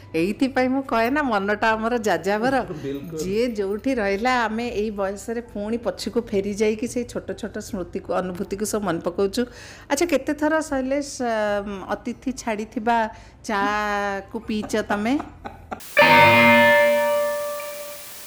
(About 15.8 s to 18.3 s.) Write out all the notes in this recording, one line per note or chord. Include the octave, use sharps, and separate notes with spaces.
D5 A#5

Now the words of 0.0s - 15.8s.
ଏଇଥିପାଇଁ ମୁଁ କହେ ନା ମନଟା ଆମର ଯାଯାବର ଯିଏ ଯେଉଁଠି ରହିଲା ଆମେ ଏଇ ବୟସରେ ପୁଣି ପଛକୁ ଫେରି ଯାଇକି ସେଇ ଛୋଟ ଛୋଟ ସ୍ମୃତିକୁ ଅନୁଭୂତିକୁ ସବୁ ମନେ ପକାଉଛୁ ଆଚ୍ଛା କେତେ ଥର ଶୈଲେଶ ଅତିଥି ଛାଡ଼ିଥିବା ଚା'କୁ ପିଇଛ ତମେ